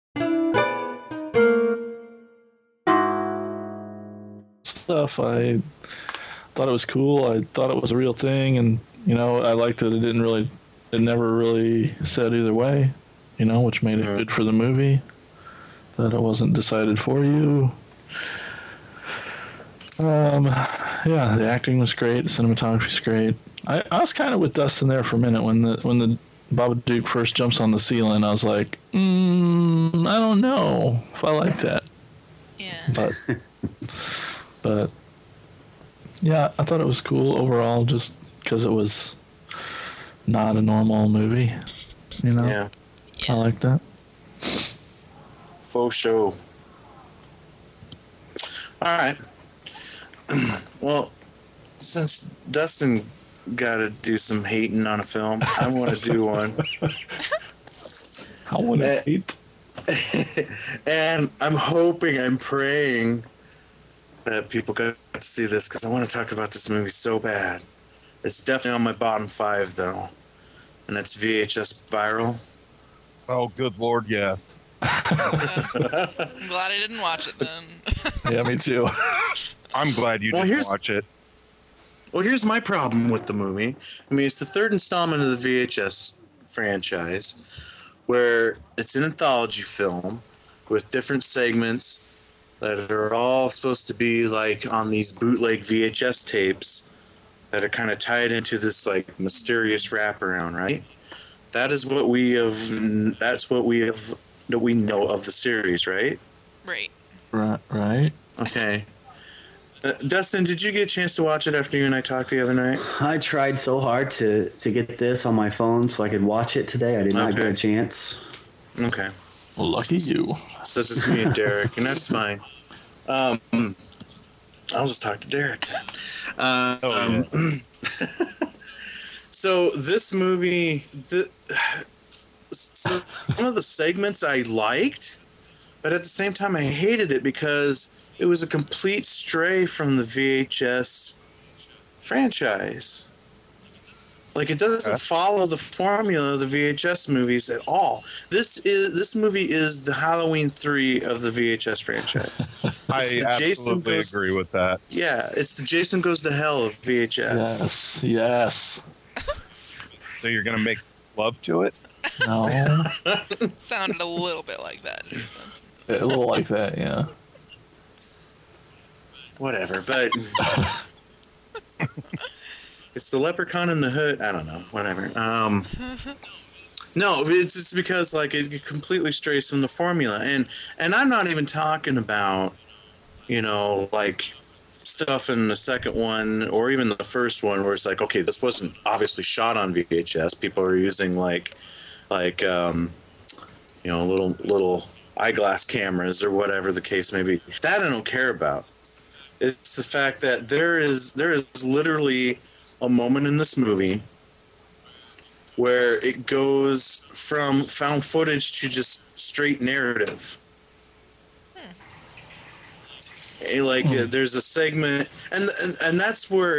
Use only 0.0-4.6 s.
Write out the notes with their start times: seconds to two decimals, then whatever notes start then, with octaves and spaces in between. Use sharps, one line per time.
0.16 D4 E4
0.54 B3 G#4 D5
1.11 D#4
1.34 A3 A#3
2.87 G#2 E4 F#4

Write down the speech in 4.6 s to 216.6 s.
stuff. I thought it was cool. I thought it was a real thing, and you know, I liked that it didn't really, it never really said either way, you know, which made it good for the movie. That it wasn't decided for you. Um, yeah, the acting was great. The cinematography was great. I, I was kind of with Dustin there for a minute when the when the Babadook first jumps on the ceiling. I was like, mm, I don't know if I like that, Yeah. but but yeah, I thought it was cool overall, just because it was not a normal movie. You know, Yeah, I like that. faux show. All right. well, since Dustin got to do some hating on a film, I want to do one. I want Eh. to hate. and I'm hoping, I'm praying that people get to see this because I want to talk about this movie so bad. It's definitely on my bottom five, though, and it's VHS Viral. Oh, good lord, yeah. I'm glad I didn't watch it then. Yeah, me too. I'm glad you Well, didn't watch it. Well, here's my problem with the movie. I mean, it's the third installment of the VHS franchise, where it's an anthology film with different segments that are all supposed to be like on these bootleg VHS tapes that are kind of tied into this like mysterious wraparound, right? That is what we have. That's what we have. That we know of the series, right? right. right, right. Okay. Uh, Dustin, did you get a chance to watch it after you and I talked the other night? I tried so hard to to get this on my phone so I could watch it today. I did not get a chance. Okay. Well, lucky you. So it's just me and Derek, and that's fine. Um, I'll just talk to Derek then. Uh, Oh, um, so this movie, the, so one of the segments I liked, but at the same time I hated it because it was a complete stray from the VHS franchise. Like it doesn't Okay. follow the formula of the VHS movies at all. This is this movie is the Halloween three of the VHS franchise. I It's Jason absolutely goes- agree with that. yeah, it's the Jason Goes to Hell of VHS. Yes, yes. So you're gonna make love to it? No, Sounded a little bit like that, Jason. a little like that. Yeah. Whatever, but it's the Leprechaun in the Hood. I don't know. Whatever. Um, no, it's just because like it completely strays from the formula, and and I'm not even talking about you know like stuff in the second one or even the first one where it's like okay this wasn't obviously shot on VHS people are using like like um you know little little eyeglass cameras or whatever the case may be that I don't care about it's the fact that there is there is literally a moment in this movie where it goes from found footage to just straight narrative. Eh, Like uh, there's a segment, and, and and that's where